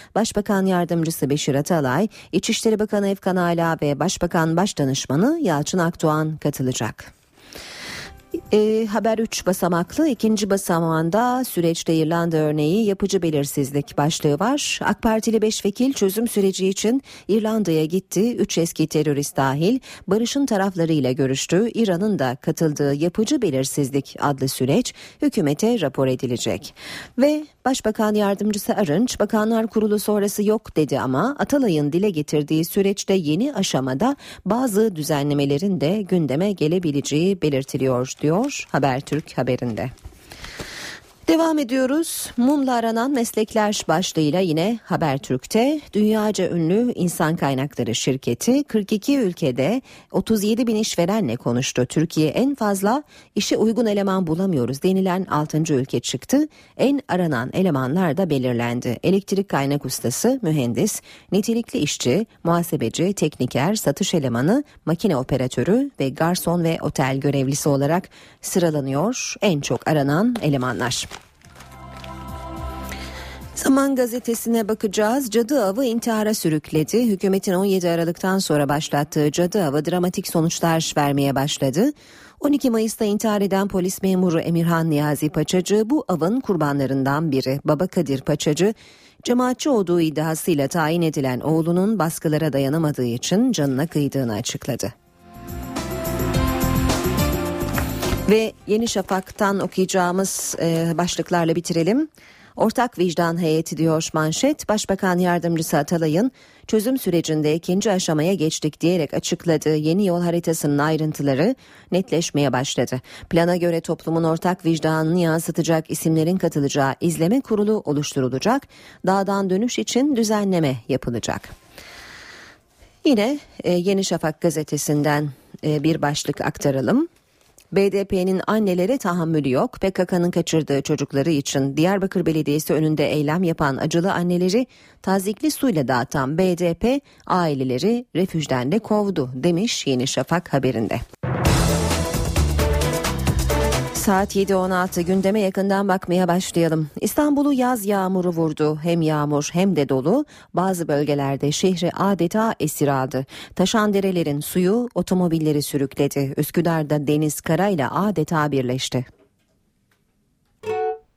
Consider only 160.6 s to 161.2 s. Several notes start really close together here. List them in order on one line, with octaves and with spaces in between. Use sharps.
A#4 A4 F#4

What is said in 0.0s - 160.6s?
Başbakan Yardımcısı Beşir Atalay, İçişleri Bakanı Efkan Ala ve Başbakan Başdanışmanı Yalçın Akdoğan katılacak. E, haber 3 basamaklı ikinci basamağında süreçte İrlanda örneği yapıcı belirsizlik başlığı var. AK Partili 5 vekil çözüm süreci için İrlanda'ya gitti. 3 eski terörist dahil barışın taraflarıyla görüştü. İran'ın da katıldığı yapıcı belirsizlik adlı süreç hükümete rapor edilecek. Ve Başbakan Yardımcısı Arınç Bakanlar Kurulu sonrası yok dedi ama Atalay'ın dile getirdiği süreçte yeni aşamada bazı düzenlemelerin de gündeme gelebileceği belirtiliyor diyor Habertürk haberinde. Devam ediyoruz. Mumla aranan meslekler başlığıyla yine Habertürk'te dünyaca ünlü insan kaynakları şirketi 42 ülkede 37 bin işverenle konuştu. Türkiye en fazla işe uygun eleman bulamıyoruz denilen 6. ülke çıktı. En aranan elemanlar da belirlendi. Elektrik kaynak ustası, mühendis, nitelikli işçi, muhasebeci, tekniker, satış elemanı, makine operatörü ve garson ve otel görevlisi olarak sıralanıyor en çok aranan elemanlar. Zaman gazetesine bakacağız. Cadı avı intihara sürükledi. Hükümetin 17 Aralık'tan sonra başlattığı cadı avı dramatik sonuçlar vermeye başladı. 12 Mayıs'ta intihar eden polis memuru Emirhan Niyazi Paçacı bu avın kurbanlarından biri. Baba Kadir Paçacı cemaatçi olduğu iddiasıyla tayin edilen oğlunun baskılara dayanamadığı için canına kıydığını açıkladı. Ve Yeni Şafak'tan okuyacağımız e, başlıklarla bitirelim. Ortak vicdan heyeti diyor manşet. Başbakan yardımcısı Atalay'ın çözüm sürecinde ikinci aşamaya geçtik diyerek açıkladığı yeni yol haritasının ayrıntıları netleşmeye başladı. Plana göre toplumun ortak vicdanını yansıtacak isimlerin katılacağı izleme kurulu oluşturulacak. Dağdan dönüş için düzenleme yapılacak. Yine e, Yeni Şafak gazetesinden e, bir başlık aktaralım. BDP'nin annelere tahammülü yok. PKK'nın kaçırdığı çocukları için Diyarbakır Belediyesi önünde eylem yapan acılı anneleri tazikli suyla dağıtan BDP aileleri refüjden de kovdu demiş Yeni Şafak haberinde. Saat 7.16 gündeme yakından bakmaya başlayalım. İstanbul'u yaz yağmuru vurdu. Hem yağmur hem de dolu. Bazı bölgelerde şehri adeta esir aldı. Taşan derelerin suyu otomobilleri sürükledi. Üsküdar'da deniz karayla adeta birleşti.